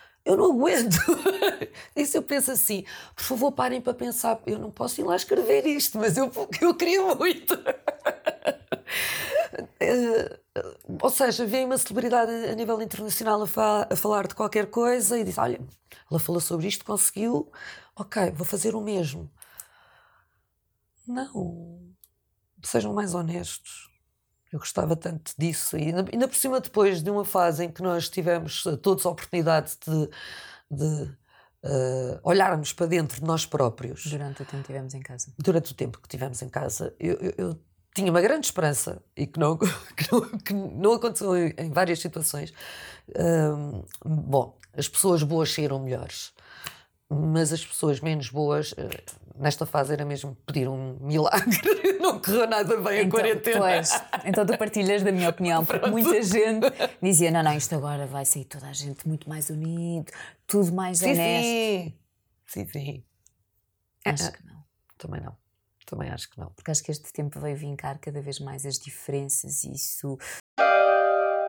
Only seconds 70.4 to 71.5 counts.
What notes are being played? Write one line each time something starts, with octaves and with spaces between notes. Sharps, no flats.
G4 D5 D#5 F5